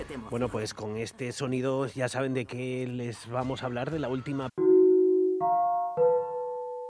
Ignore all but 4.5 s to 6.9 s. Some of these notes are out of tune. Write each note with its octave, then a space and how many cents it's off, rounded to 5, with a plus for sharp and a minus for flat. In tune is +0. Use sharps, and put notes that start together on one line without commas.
D#4 +45 F#4 +0
F5 +10 A#5 -5 C#6 -25
B4 +0 A5 +0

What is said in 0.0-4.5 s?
te. Bueno, pues con este sonido ya saben de qué les vamos a hablar de la última